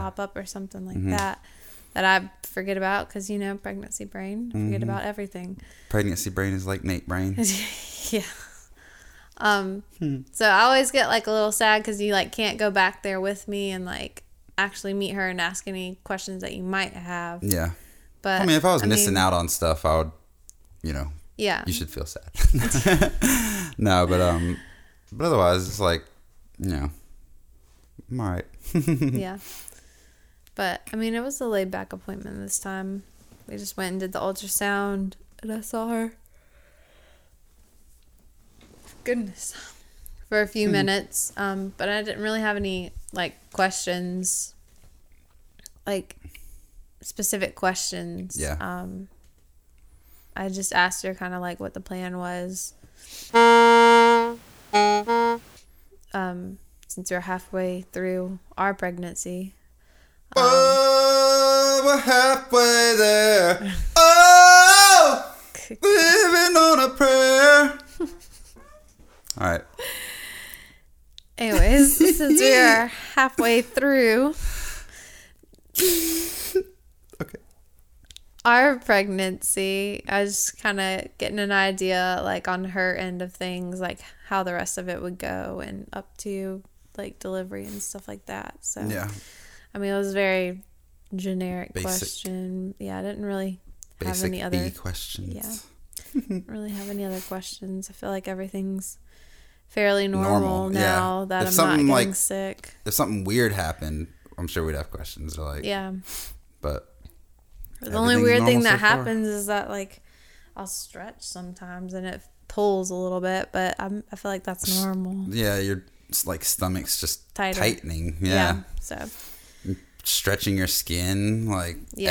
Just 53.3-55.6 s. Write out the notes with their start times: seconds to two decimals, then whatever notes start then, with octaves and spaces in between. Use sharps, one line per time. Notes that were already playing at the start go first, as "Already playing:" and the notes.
53.35 A#3
54.74 G#3
55.08 A#3